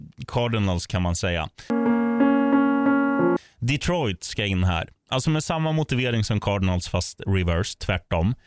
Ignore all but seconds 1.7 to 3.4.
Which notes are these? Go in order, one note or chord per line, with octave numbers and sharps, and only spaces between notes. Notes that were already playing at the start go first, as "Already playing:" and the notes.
Already playing: A#3 C#4
A#3
C#4
C#4
C#4
F3